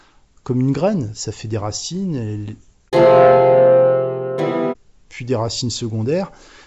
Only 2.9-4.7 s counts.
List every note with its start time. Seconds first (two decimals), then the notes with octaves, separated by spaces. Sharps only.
2.93 C3 F3 A#3 G#4
4.38 E3 G3 B3